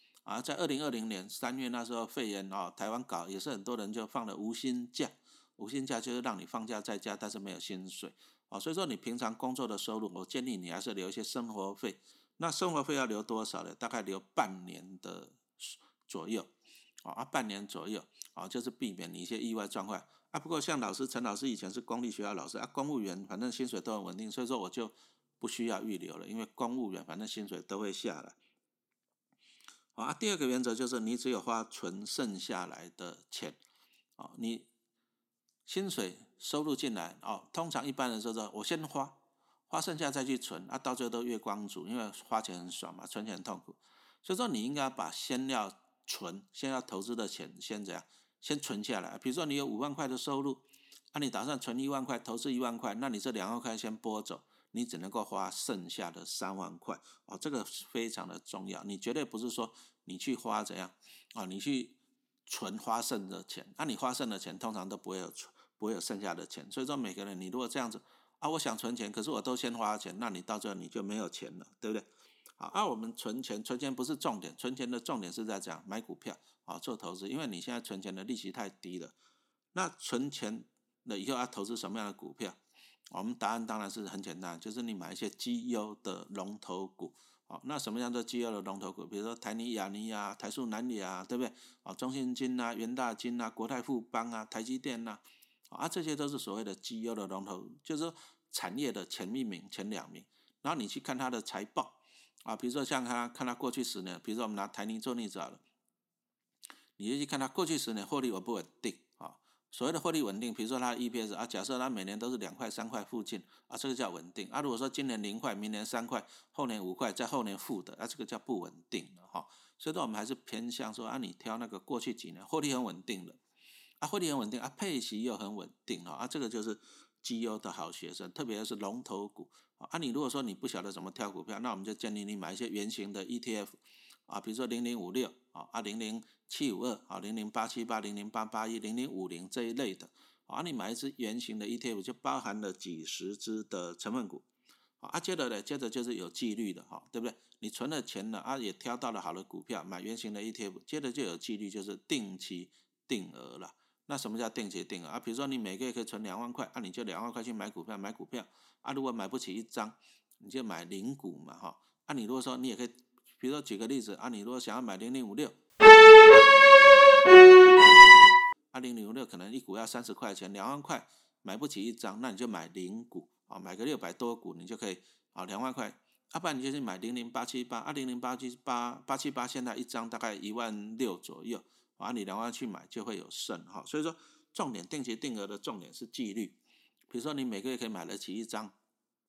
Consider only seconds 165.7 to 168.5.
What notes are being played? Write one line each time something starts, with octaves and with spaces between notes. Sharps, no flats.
A4
C#5
F#4
B5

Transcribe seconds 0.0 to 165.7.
啊，在二零二零年三月那时候肺炎啊，台湾搞也是很多人就放了无薪假，无薪假就是让你放假在家，但是没有薪水啊。所以说你平常工作的收入，我建议你还是留一些生活费。那生活费要留多少呢？大概留半年的左右啊，半年左右啊，就是避免你一些意外状况啊。不过像老师陈老师以前是公立学校老师啊，公务员反正薪水都很稳定，所以说我就不需要预留了，因为公务员反正薪水都会下来。啊，第二个原则就是你只有花存剩下来的钱，啊，你薪水收入进来，哦，通常一般人说说，我先花，花剩下再去存，啊，到最后都月光族，因为花钱很爽嘛，存钱很痛苦，所以说你应该把先要存、先要投资的钱先怎样，先存下来。比如说你有五万块的收入，啊，你打算存一万块，投资一万块，那你这两万块先拨走。你只能够花剩下的三万块哦，这个非常的重要。你绝对不是说你去花怎样啊？你去存花剩的钱，那你花剩的钱通常都不会有存，不会有剩下的钱。所以说每个人，你如果这样子啊，我想存钱，可是我都先花钱，那你到最后你就没有钱了，对不对？好，那我们存钱，存钱不是重点，存钱的重点是在讲买股票啊，做投资，因为你现在存钱的利息太低了。那存钱了以后要投资什么样的股票？我们答案当然是很简单，就是你买一些绩优的龙头股，好，那什么样的绩优的龙头股？比如说台泥、亚泥啊、台塑、南锂啊，对不对？啊，中信金啊、元大金啊、国泰富邦啊、台积电呐，啊，这些都是所谓的绩优的龙头，就是说产业的前一名、前两名。然后你去看它的财报，啊，比如说像它看它过去十年，比如说我们拿台泥做例子好了，你就去看它过去十年获利稳不稳定。所谓的获利稳定，比如说它的 EPS 啊，假设它每年都是两块三块附近啊，这个叫稳定啊。如果说今年零块，明年三块，后年五块，在后年负的啊，这个叫不稳定了哈。所以说我们还是偏向说啊，你挑那个过去几年获利很稳定的啊，获利很稳定啊，配息又很稳定啊，这个就是绩优的好学生，特别是龙头股啊。你如果说你不晓得怎么挑股票，那我们就建议你买一些圆形的 ETF。啊，比如说零零五六啊，啊零零七五二啊，零零八七八，零零八八一，零零五零这一类的，啊，你买一只圆形的 ETF 就包含了几十只的成分股，啊，接着呢，接着就是有纪律的哈，对不对？你存了钱了啊，也挑到了好的股票，买圆形的 ETF，接着就有纪律，就是定期 定额了。那什么叫定期定额啊？比如说你每个月可以存两万块，啊，你就两万块去买股票，买股票，啊，如果买不起一张，你就买零股嘛，哈，啊，你如果说你也可以。比如说举个例子啊，你如果想要买零零五六，